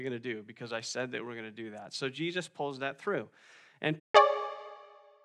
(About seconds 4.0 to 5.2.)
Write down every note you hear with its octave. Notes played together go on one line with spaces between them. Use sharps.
G#4 C#5 D5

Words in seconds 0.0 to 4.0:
going to do because i said that we're going to do that. So jesus pulls that through. And